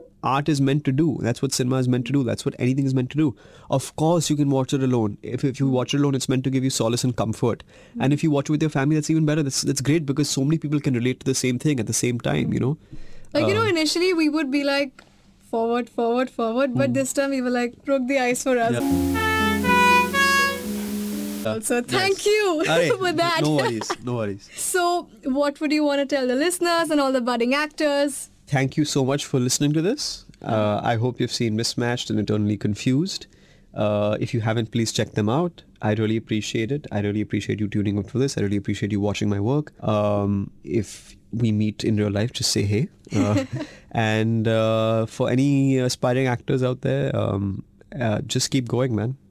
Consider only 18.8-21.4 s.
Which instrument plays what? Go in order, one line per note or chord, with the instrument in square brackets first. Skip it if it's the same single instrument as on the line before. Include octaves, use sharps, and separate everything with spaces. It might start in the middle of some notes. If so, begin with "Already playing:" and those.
Already playing: [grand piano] C#4 F4
F2
[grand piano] C#4 [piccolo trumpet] A4
[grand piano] G#3
[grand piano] F#3 [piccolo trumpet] B4
[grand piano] F4
[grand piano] F4 [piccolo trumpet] C#5
[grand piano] B4
G#3
G#3
D4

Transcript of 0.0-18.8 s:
art is meant to do. That's what cinema is meant to do. That's what anything is meant to do. Of course, you can watch it alone. If, if you watch it alone, it's meant to give you solace and comfort. And if you watch it with your family, that's even better. That's, that's great because so many people can relate to the same thing at the same time, you know? Like, you know, Uh, initially we would be like, forward, forward, forward. But this time we were like, broke the ice for us Hmm.